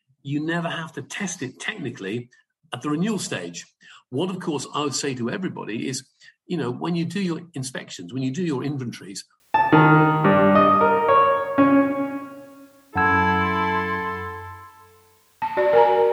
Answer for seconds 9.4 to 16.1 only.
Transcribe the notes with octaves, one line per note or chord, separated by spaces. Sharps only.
A5
D#3
G2
D#5
A#4
C#5
C#4
F#2 E4 A4 F#5 A5 C6 E6 G#6
A5
F#4 D5
A#4 G#5 A#5